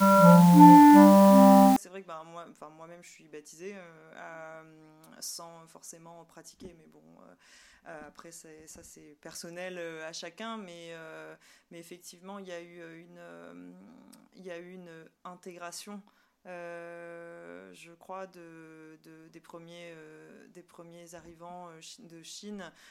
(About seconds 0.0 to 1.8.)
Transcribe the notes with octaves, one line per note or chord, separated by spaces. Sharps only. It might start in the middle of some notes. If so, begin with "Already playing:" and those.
Already playing: G3
F3
D4
G3
C4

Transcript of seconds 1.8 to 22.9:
C'est vrai que bah, moi, enfin moi-même je suis baptisée euh, sans forcément pratiquer, mais bon après ça c'est personnel à chacun, mais mais effectivement il y a eu une il y a eu une intégration euh, je crois, de, des, premiers, euh, des premiers arrivants euh, de Chine,